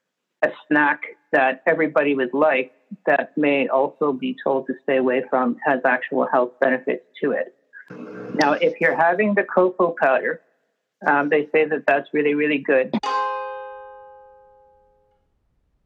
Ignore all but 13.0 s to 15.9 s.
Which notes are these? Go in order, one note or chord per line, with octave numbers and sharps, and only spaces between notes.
G#4 C5